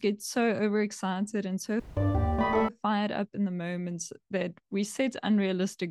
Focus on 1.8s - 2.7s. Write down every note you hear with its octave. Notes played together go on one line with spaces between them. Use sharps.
G2 D5
D#2 G4
A3 D5 B5 D#6
A4 E5